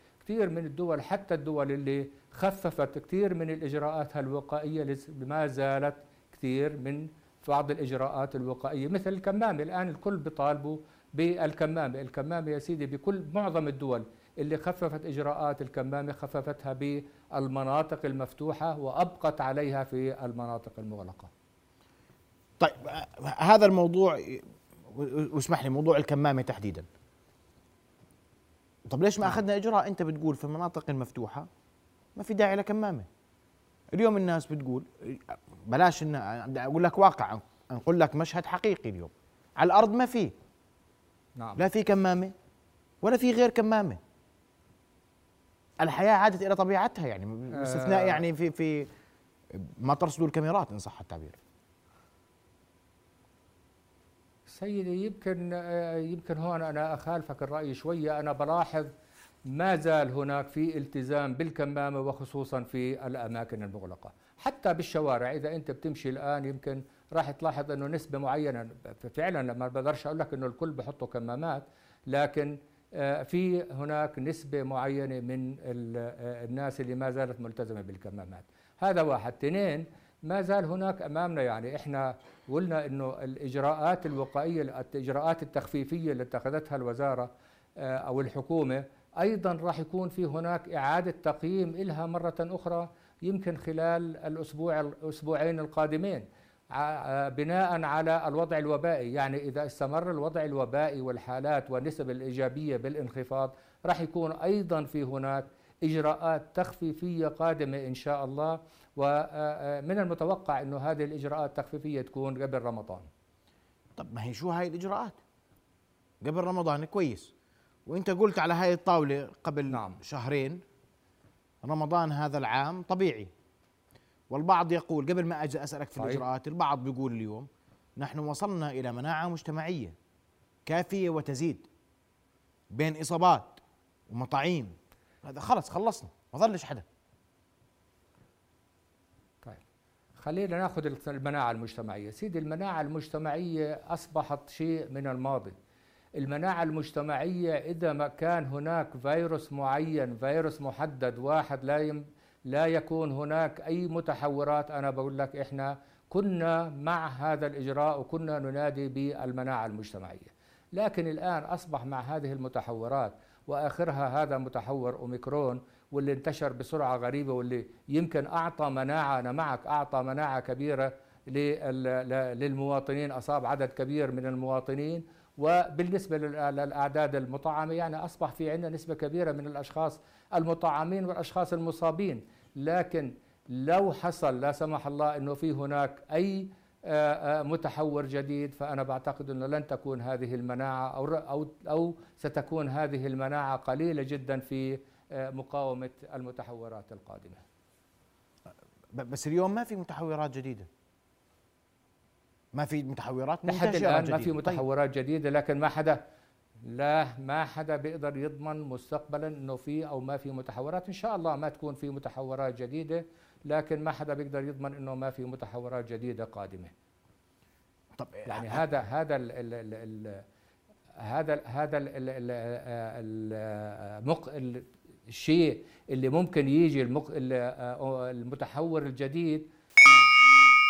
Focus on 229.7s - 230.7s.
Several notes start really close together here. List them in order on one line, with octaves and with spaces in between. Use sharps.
C#7 D7 D#6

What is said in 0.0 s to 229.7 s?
كثير من الدول حتى الدول اللي خففت كثير من الاجراءات الوقائية لس- ما زالت كثير من بعض الإجراءات الوقائية مثل الكمامة. الآن الكل بيطالبوا بالكمامة. الكمامة يا سيدي بكل معظم الدول اللي خففت إجراءات الكمامة خففتها بالمناطق المفتوحة وأبقت عليها في المناطق المغلقة. طيب هذا الموضوع واسمح لي موضوع الكمامة تحديدا. طب ليش ما أخذنا إجراء؟ أنت بتقول في المناطق المفتوحة ما في داعي لكمامة. اليوم الناس بتقول بلاش إن أقول لك واقع نقول لك مشهد حقيقي اليوم. على الأرض ما في. نعم. لا في كمامة ولا في غير كمامة. الحياة عادت إلى طبيعتها يعني باستثناء آه. يعني في في ما ترصدوا الكاميرات إن صح التعبير. سيدي يمكن آه، يمكن هون أنا أخالفك الرأي شوية. أنا بلاحظ ما زال هناك في التزام بالكمامة وخصوصا في الأماكن المغلقة. حتى بالشوارع إذا أنت بتمشي الآن يمكن راح تلاحظ إنه نسبة معينة فعلا لما بقدرش أقول لك إنه الكل بحطوا كمامات لكن آه، في هناك نسبة معينة من آه، الناس اللي ما زالت ملتزمة بالكمامات. هذا واحد. اثنين ما زال هناك أمامنا يعني إحنا قلنا إنه الإجراءات الوقائية الإجراءات التخفيفية اللي اتخذتها الوزارة آه، أو الحكومة أيضا راح يكون في هناك إعادة تقييم لها مرة أخرى يمكن خلال الأسبوع الأسبوعين القادمين بناء على الوضع الوبائي. يعني إذا استمر الوضع الوبائي والحالات والنسب الإيجابية بالانخفاض راح يكون أيضا في هناك إجراءات تخفيفية قادمة إن شاء الله. ومن المتوقع إنه هذه الإجراءات التخفيفية تكون قبل رمضان. طب ما هي شو هاي الإجراءات؟ قبل رمضان كويس. وانت قلت على هاي الطاولة قبل نعم. شهرين رمضان هذا العام طبيعي. والبعض يقول قبل ما أجي أسألك في صحيح. الإجراءات البعض بيقول اليوم نحن وصلنا إلى مناعة مجتمعية كافية وتزيد بين إصابات ومطاعيم. هذا خلص خلصنا ما ظلش حدا. طيب خلينا ناخذ المناعة المجتمعية. سيدي المناعة المجتمعية أصبحت شيء من الماضي. المناعة المجتمعية إذا ما كان هناك فيروس معين فيروس محدد واحد لا يم لا يكون هناك أي متحورات أنا بقول لك إحنا كنا مع هذا الإجراء وكنا ننادي بالمناعة المجتمعية. لكن الآن أصبح مع هذه المتحورات وآخرها هذا متحور أوميكرون واللي انتشر بسرعة غريبة واللي يمكن أعطى مناعة أنا معك أعطى مناعة كبيرة لل- للمواطنين أصاب عدد كبير من المواطنين وبالنسبة لل- للأعداد المطعمة يعني أصبح في عندنا نسبة كبيرة من الأشخاص المطعمين والأشخاص المصابين. لكن لو حصل لا سمح الله أنه في هناك أي آه، آه، متحور جديد فأنا بعتقد أنه لن تكون هذه المناعة أو أو أو ستكون هذه المناعة قليلة جدا في آه، مقاومة المتحورات القادمة. بس اليوم ما في متحورات جديدة. ما في متحورات لحد الآن ما. في طيب. متحورات جديدة لكن ما حدا لا ما حدا بيقدر يضمن مستقبلا إنه في أو ما في متحورات إن شاء الله ما تكون في متحورات جديدة لكن ما حدا بيقدر يضمن إنه ما في متحورات جديدة قادمة طب يعني هذا هذا ال ال ال ال هذا ال هذا ال ال ال ال مق ال الشيء اللي ممكن يجي المق ال- المتحور الجديد